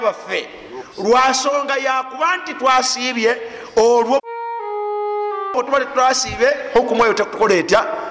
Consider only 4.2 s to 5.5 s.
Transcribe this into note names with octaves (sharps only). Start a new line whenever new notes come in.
A#4
G#4
G4